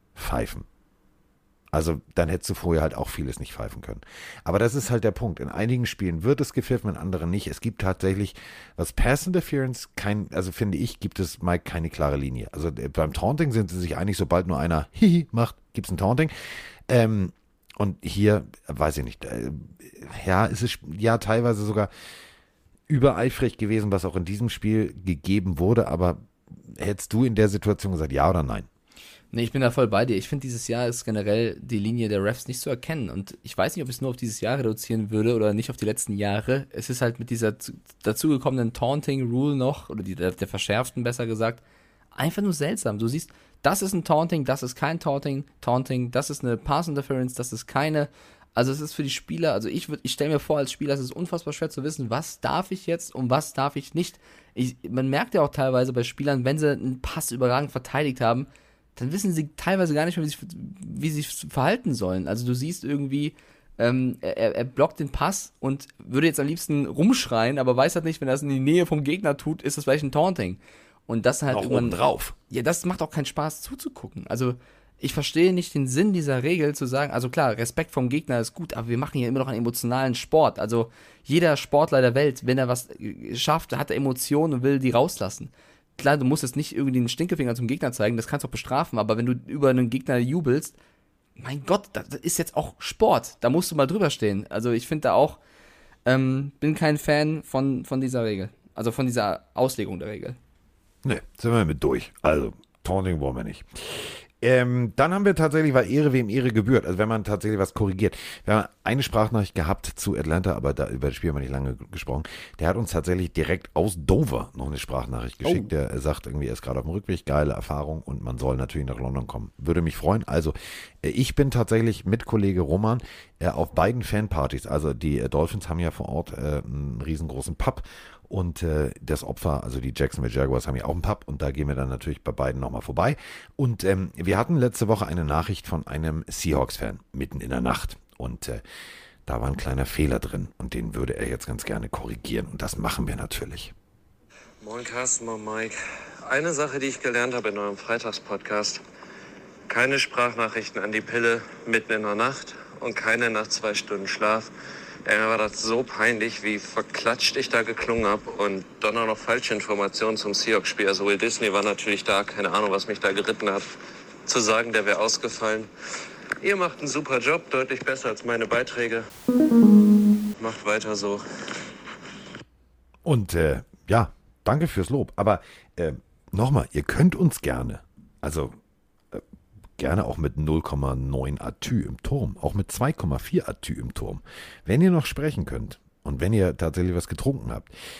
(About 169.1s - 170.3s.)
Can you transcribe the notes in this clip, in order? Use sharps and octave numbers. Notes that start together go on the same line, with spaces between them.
B3
D#4
A#3
G#3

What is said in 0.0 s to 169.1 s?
pfeifen. Also dann hättest du vorher halt auch vieles nicht pfeifen können. Aber das ist halt der Punkt. In einigen Spielen wird es gepfiffen, in anderen nicht. Es gibt tatsächlich, was Pass Interference, kein, also finde ich, gibt es mal keine klare Linie. Also äh, beim Taunting sind sie sich einig, sobald nur einer Hihi macht, gibt es ein Taunting. Ähm, und hier, weiß ich nicht, äh, ja, es ist ja teilweise sogar übereifrig gewesen, was auch in diesem Spiel gegeben wurde, aber hättest du in der Situation gesagt, ja oder nein? Nee, ich bin da voll bei dir. Ich finde, dieses Jahr ist generell die Linie der Refs nicht zu erkennen. Und ich weiß nicht, ob ich es nur auf dieses Jahr reduzieren würde oder nicht auf die letzten Jahre. Es ist halt mit dieser zu- dazugekommenen Taunting-Rule noch, oder die, der, der verschärften besser gesagt, einfach nur seltsam. Du siehst, das ist ein Taunting, das ist kein Taunting, Taunting, das ist eine Pass-Interference, das ist keine. Also es ist für die Spieler, also ich würde, ich stelle mir vor, als Spieler es ist unfassbar schwer zu wissen, was darf ich jetzt und was darf ich nicht. Ich, man merkt ja auch teilweise bei Spielern, wenn sie einen Pass überragend verteidigt haben, dann wissen sie teilweise gar nicht mehr, wie sie, sich- wie sie sich verhalten sollen. Also du siehst irgendwie, ähm, er, er blockt den Pass und würde jetzt am liebsten rumschreien, aber weiß halt nicht, wenn er es in die Nähe vom Gegner tut, ist das vielleicht ein Taunting. Und das halt Auch irgendwann oben drauf. ja, das macht auch keinen Spaß zuzugucken. Also, ich verstehe nicht den Sinn dieser Regel zu sagen, also klar, Respekt vom Gegner ist gut, aber wir machen hier immer noch einen emotionalen Sport. Also, jeder Sportler der Welt, wenn er was äh, schafft, hat er Emotionen und will die rauslassen. Klar, du musst jetzt nicht irgendwie den Stinkefinger zum Gegner zeigen, das kannst du auch bestrafen, aber wenn du über einen Gegner jubelst, mein Gott, das das ist jetzt auch Sport. Da musst du mal drüber stehen. Also, ich finde da auch, ähm, bin kein Fan von, von dieser Regel. Also von dieser Auslegung der Regel. Ne, sind wir mit durch. Also, Taunting wollen wir nicht. Ähm, dann haben wir tatsächlich, weil Ehre wem Ehre gebührt, also wenn man tatsächlich was korrigiert. Wir haben eine Sprachnachricht gehabt zu Atlanta, aber da, über das Spiel haben wir nicht lange gesprochen. Der hat uns tatsächlich direkt aus Dover noch eine Sprachnachricht geschickt. Oh. Der sagt irgendwie, er ist gerade auf dem Rückweg, geile Erfahrung und man soll natürlich nach London kommen. Würde mich freuen. Also, äh, ich bin tatsächlich mit Kollege Roman äh, auf beiden Fanpartys. Also die äh, Dolphins haben ja vor Ort äh, einen riesengroßen Pub und äh, das Opfer, also die Jacksonville Jaguars, haben ja auch einen Pub und da gehen wir dann natürlich bei beiden nochmal vorbei. Und ähm, wir hatten letzte Woche eine Nachricht von einem Seahawks-Fan mitten in der Nacht und äh, da war ein kleiner Fehler drin und den würde er jetzt ganz gerne korrigieren und das machen wir natürlich. Moin Carsten, moin Mike. Eine Sache, die ich gelernt habe in eurem Freitagspodcast. Keine Sprachnachrichten an die Pille mitten in der Nacht und keine nach zwei Stunden Schlaf. Ey, mir war das so peinlich, wie verklatscht ich da geklungen habe und dann auch noch falsche Informationen zum Seahawks-Spiel. Also Will Disney war natürlich da, keine Ahnung, was mich da geritten hat. Zu sagen, der wäre ausgefallen. Ihr macht einen super Job, deutlich besser als meine Beiträge.